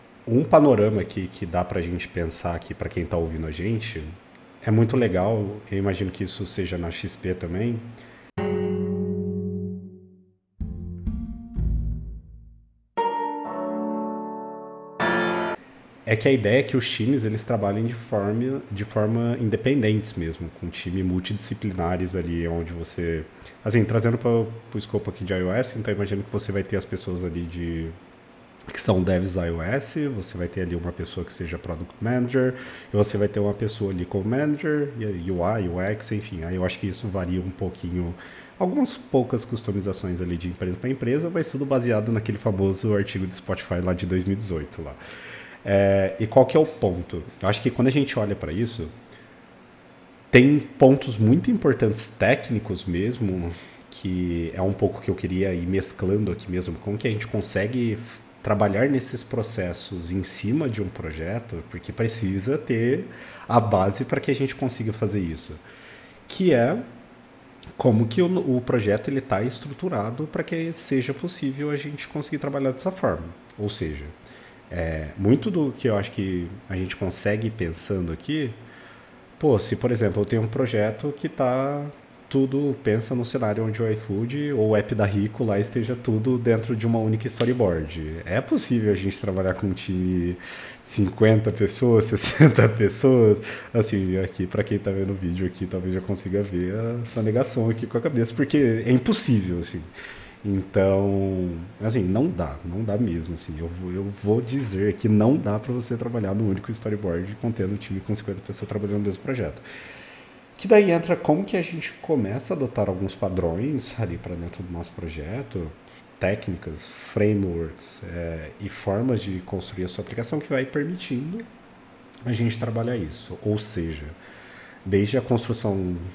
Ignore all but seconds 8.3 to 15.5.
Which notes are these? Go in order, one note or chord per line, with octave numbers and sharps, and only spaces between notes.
G2 F#3 G#3
F2
A#3
A1 D#2
D4 A#4
D3 F#3 A3
A1 F2 D#4 E4 A4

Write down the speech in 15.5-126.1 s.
é que a ideia é que os times eles trabalhem de forma, de forma independentes mesmo, com time multidisciplinares ali, onde você. Assim, trazendo para o escopo aqui de iOS, então imagino que você vai ter as pessoas ali de. que são devs iOS, você vai ter ali uma pessoa que seja Product Manager, e você vai ter uma pessoa ali como Manager, UI, UX, enfim. Aí eu acho que isso varia um pouquinho algumas poucas customizações ali de empresa para empresa, mas tudo baseado naquele famoso artigo do Spotify lá de 2018 lá. É, e qual que é o ponto? Eu acho que quando a gente olha para isso, tem pontos muito importantes técnicos mesmo, que é um pouco que eu queria ir mesclando aqui mesmo, como que a gente consegue trabalhar nesses processos em cima de um projeto, porque precisa ter a base para que a gente consiga fazer isso, que é como que o, o projeto ele está estruturado para que seja possível a gente conseguir trabalhar dessa forma, ou seja, é, muito do que eu acho que a gente consegue pensando aqui, pô, se por exemplo eu tenho um projeto que está tudo pensa no cenário onde o iFood ou o app da Rico lá esteja tudo dentro de uma única storyboard. É possível a gente trabalhar com um time de 50 pessoas, 60 pessoas. Assim, aqui para quem está vendo o vídeo aqui, talvez já consiga ver a sua negação aqui com a cabeça, porque é impossível, assim. Então, assim, não dá, não dá mesmo, assim. Eu, eu vou dizer que não dá para você trabalhar no único storyboard contendo um time com 50 pessoas trabalhando no mesmo projeto. Que daí entra como que a gente começa a adotar alguns padrões ali para dentro do nosso projeto, técnicas, frameworks é, e formas de construir a sua aplicação que vai permitindo a gente trabalhar isso. Ou seja, desde a construção